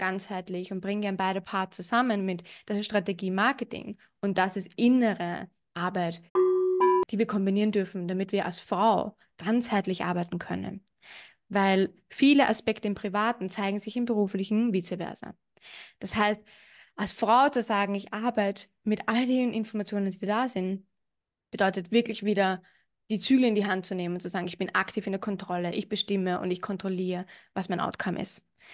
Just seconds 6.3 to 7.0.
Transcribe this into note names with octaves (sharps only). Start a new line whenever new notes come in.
F#4 D6
F#4 B5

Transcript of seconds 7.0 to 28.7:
die wir kombinieren dürfen, damit wir als Frau ganzheitlich arbeiten können. Weil viele Aspekte im Privaten zeigen sich im beruflichen vice versa. Das heißt, als Frau zu sagen, ich arbeite mit all den Informationen, die da sind, bedeutet wirklich wieder die Zügel in die Hand zu nehmen und zu sagen, ich bin aktiv in der Kontrolle, ich bestimme und ich kontrolliere, was mein Outcome ist.